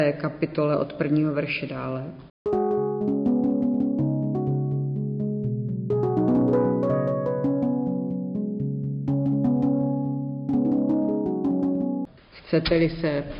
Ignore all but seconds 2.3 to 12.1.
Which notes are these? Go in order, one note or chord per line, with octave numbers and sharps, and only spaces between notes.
G#4
G#3 F#4
G#4
C#3
G#3
C#4
G#3 B3
C#4
G#3
B3
G#3
C#4
C#3 D#4
G#3
F#4
C#3
C#3
G#3
G#3
B2
F#3
B2 G#4
F#4
F#3 D#4
B3
C#4
B2
G#4
B4
F#3
C#5
C#3 D#5
C#5
C#3
B4
C#3
C#4
F#3 B3
F#3
F#3
G#3
C#3
C#3
C#3 C#4
C#4
G#3
B3
C#3
C#4
C#3
C#3
G#3
C#4
G#3 B3
D#4
C#4
G#3
D#4
G#3
G#4
F#3 F#4
C#4
F#3
C#4
F#3
B3